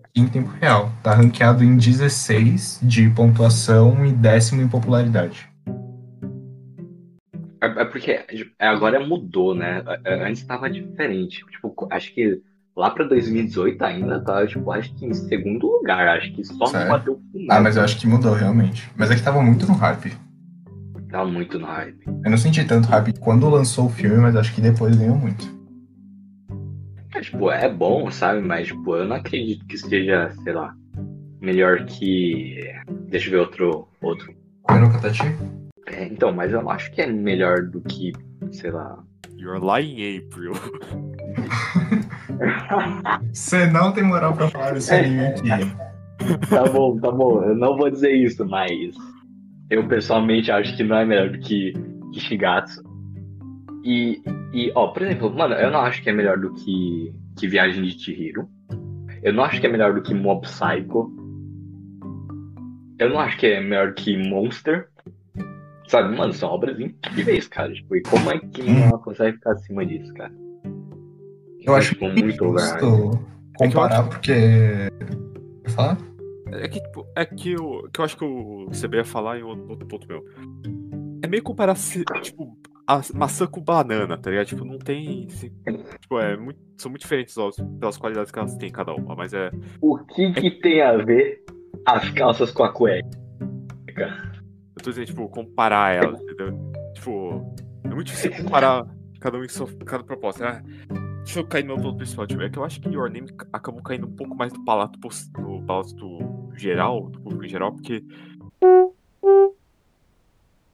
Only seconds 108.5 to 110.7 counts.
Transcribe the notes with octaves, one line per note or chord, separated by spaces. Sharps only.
F#4
G4